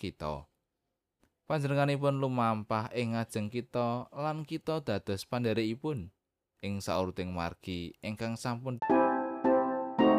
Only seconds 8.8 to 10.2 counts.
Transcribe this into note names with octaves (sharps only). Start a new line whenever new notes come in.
A5
C4 E4 G4 G#5
C4 E4 G4 A5
A3 C4 D#4 F#4 A#5